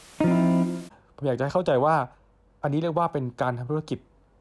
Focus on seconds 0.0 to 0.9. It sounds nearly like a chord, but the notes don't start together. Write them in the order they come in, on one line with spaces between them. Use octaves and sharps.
D#4 F3 C4 E4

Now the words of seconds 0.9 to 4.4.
ผมอยากจะให้เข้าใจว่าอันนี้เรียกว่าเป็นการทำธุรกิจ